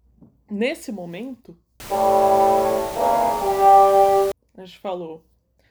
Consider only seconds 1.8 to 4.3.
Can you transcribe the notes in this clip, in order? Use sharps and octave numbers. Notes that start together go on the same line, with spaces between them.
A2 G3
G#1 E2 C#3 E3 A#3
G3 G4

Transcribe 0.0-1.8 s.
Nesse momento,